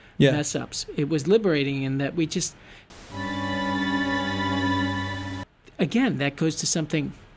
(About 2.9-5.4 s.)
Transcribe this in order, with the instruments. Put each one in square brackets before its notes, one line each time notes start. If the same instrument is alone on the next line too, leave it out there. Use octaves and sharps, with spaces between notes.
[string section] G2 C#4 B5 A6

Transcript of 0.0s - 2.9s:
yeah mess ups. It was liberating in that we just